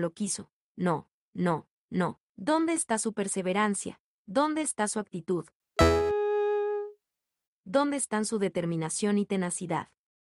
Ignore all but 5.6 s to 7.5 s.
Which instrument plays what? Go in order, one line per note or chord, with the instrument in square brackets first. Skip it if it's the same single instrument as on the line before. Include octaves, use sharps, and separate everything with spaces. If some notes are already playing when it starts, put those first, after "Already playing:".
[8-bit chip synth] E2 E3 E5 [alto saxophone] G#4